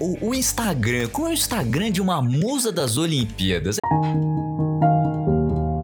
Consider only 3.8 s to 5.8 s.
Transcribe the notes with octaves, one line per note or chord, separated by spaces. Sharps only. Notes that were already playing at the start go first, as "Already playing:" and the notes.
A#5
D#3 G#5
D#3
D#3
D#3
D#3 F5
D#3
D#2
D#2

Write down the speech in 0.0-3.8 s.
o, o Instagram? Como é o Instagram de uma musa das Olimpíadas?